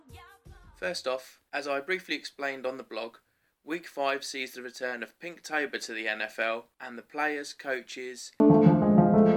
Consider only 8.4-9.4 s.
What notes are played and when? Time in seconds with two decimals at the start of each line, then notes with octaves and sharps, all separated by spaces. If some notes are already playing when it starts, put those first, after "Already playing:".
Already playing: A3 D4
8.50 F3
8.66 F3
8.82 G#3
8.98 F3
9.14 A3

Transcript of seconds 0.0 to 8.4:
First off, as I briefly explained on the blog, Week 5 sees the return of pink Pinktober to the NFL and the players, coaches,